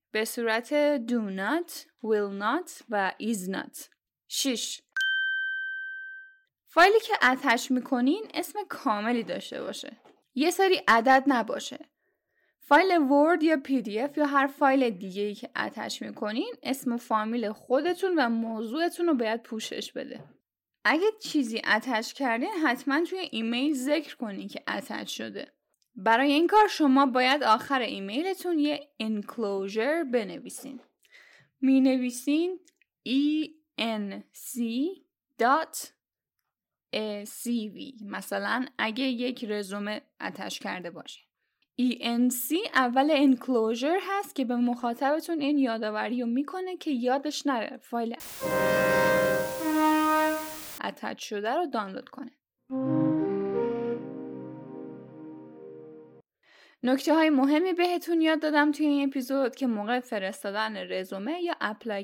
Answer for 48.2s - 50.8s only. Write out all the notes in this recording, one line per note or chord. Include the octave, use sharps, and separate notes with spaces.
F#1 D#2 G3 D#4 C5
D#4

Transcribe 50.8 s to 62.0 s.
اتچ شده رو دانلود کنه. نکته های مهمی بهتون یاد دادم توی این اپیزود که موقع فرستادن رزومه یا اپلای